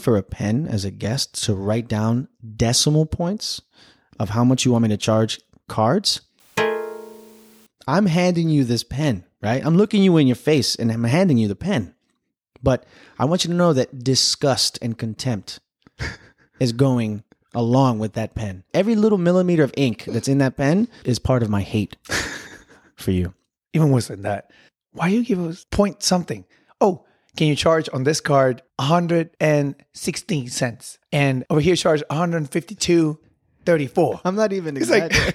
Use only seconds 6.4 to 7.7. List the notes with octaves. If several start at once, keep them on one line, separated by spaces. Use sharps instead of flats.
A3 F4 G#4 A#4 D#5 E5